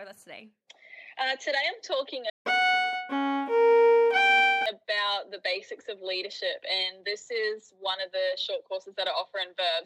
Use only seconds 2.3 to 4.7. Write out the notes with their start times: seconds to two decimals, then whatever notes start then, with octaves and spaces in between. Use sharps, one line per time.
2.46 F#5
3.09 C#4
3.49 A#4
4.12 G5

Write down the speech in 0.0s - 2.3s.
with us today? Uh, today I'm talking